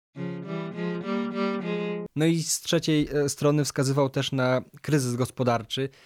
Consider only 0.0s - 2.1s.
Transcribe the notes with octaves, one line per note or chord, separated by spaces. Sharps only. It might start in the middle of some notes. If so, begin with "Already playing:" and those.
C#3 F3
E3 G3
F3 G#3
G3 A#3
G3 A#3
F3 G#3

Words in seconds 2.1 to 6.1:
No i z trzeciej e, strony wskazywał też na kryzys gospodarczy,